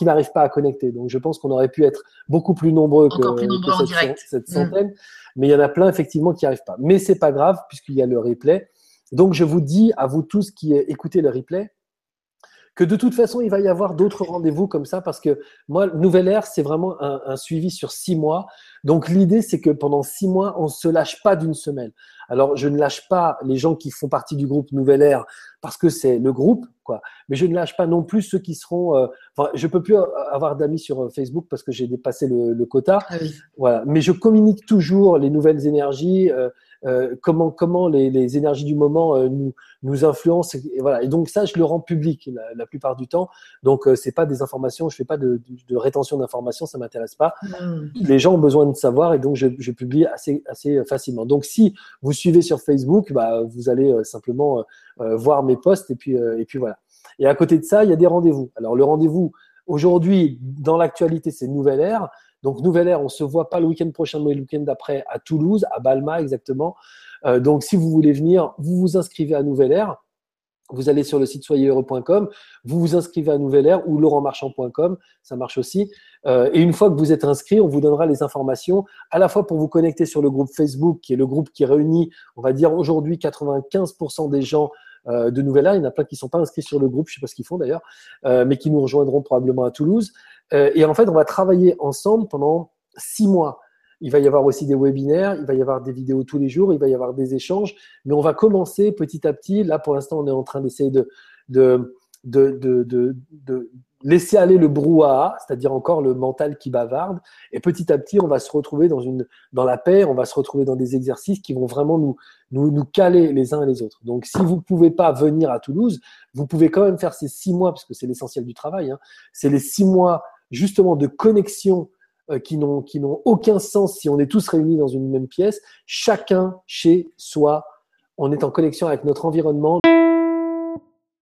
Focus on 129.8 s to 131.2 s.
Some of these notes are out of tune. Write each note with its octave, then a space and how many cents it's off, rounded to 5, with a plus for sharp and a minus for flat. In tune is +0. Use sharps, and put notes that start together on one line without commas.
E4 +5